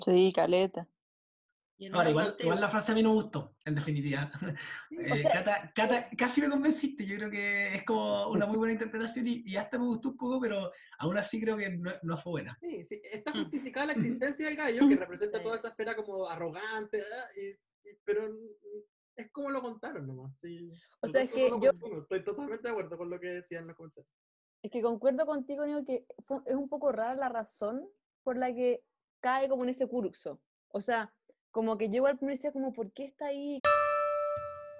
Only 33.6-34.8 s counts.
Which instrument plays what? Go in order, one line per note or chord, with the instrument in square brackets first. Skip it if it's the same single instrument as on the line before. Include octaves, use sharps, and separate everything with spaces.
[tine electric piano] D5 E6